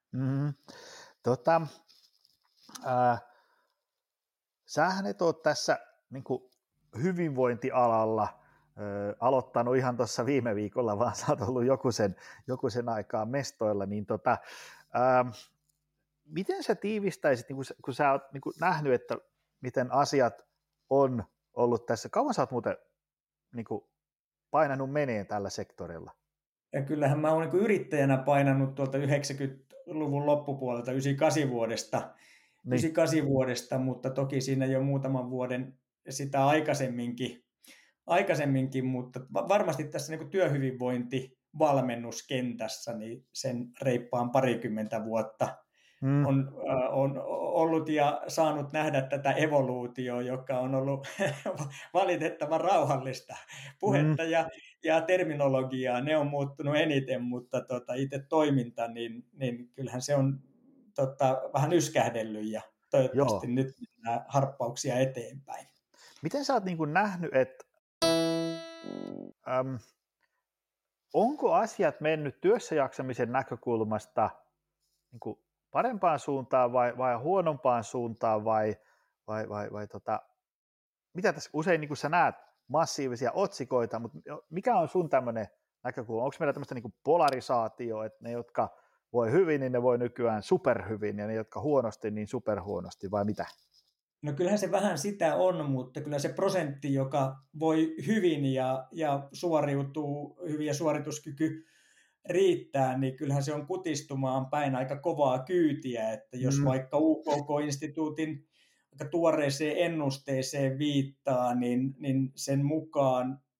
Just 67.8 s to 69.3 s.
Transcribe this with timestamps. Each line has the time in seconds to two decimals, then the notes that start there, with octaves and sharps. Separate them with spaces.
68.02 E3 E4
68.83 F#1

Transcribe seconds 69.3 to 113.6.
äm, onko asiat mennyt työssä jaksamisen näkökulmasta niin kuin parempaan suuntaan vai, vai huonompaan suuntaan vai, vai, vai, vai tota, mitä tässä usein niin kuin sä näet massiivisia otsikoita, mutta mikä on sun tämmöinen näkökulma? Onko meillä tämmöistä niin polarisaatio, että ne, jotka voi hyvin, niin ne voi nykyään superhyvin ja ne, jotka huonosti, niin superhuonosti vai mitä? No kyllähän se vähän sitä on, mutta kyllä se prosentti, joka voi hyvin ja, ja suoriutuu hyvin ja suorituskyky riittää, niin kyllähän se on kutistumaan päin aika kovaa kyytiä, että jos mm. vaikka UKK-instituutin aika tuoreeseen ennusteeseen viittaa, niin, niin sen mukaan